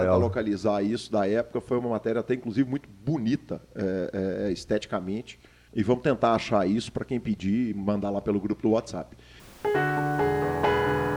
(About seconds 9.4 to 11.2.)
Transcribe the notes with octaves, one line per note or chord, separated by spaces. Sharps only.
G#4
D3 F#4
D3
E1 G#4
E2
E1 G#4 B4
D3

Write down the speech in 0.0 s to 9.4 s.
tentar, ela. localizar isso da época. Foi uma matéria até, inclusive, muito bonita é, é, esteticamente. E vamos tentar achar isso para quem pedir e mandar lá pelo grupo do WhatsApp.